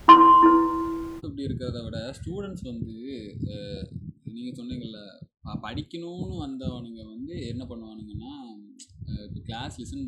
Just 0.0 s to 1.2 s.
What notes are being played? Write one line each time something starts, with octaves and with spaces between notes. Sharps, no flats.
E4 B4 C6
E4 B4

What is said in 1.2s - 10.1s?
இப்படி இருக்கிறத விட ஸ்டூடெண்ட்ஸ் வந்து அஹ், நீங்க சொன்னீங்கல்ல ப- படிக்கணும்னு வந்தவனுங்க வந்து என்ன பண்ணுவானுங்கன்னா இப்போ கிளாஸ் லிசன்